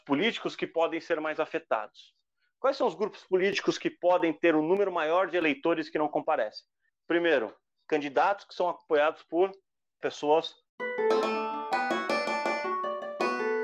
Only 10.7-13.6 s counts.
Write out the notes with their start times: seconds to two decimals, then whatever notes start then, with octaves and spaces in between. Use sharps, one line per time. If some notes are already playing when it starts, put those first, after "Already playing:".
10.80 B4
10.98 A4
11.10 C4
11.17 A4
11.23 A3
11.34 D4
11.53 D4
11.72 B3 G5
11.91 E4 F#4
12.10 D4 B4
12.27 D4 A5
12.46 D4 D5
12.64 F#4
12.83 D5
13.02 D5
13.20 B3 F#4
13.39 A4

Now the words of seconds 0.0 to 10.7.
políticos que podem ser mais afetados. Quais são os grupos políticos que podem ter um número maior de eleitores que não comparecem? Primeiro, candidatos que são apoiados por pessoas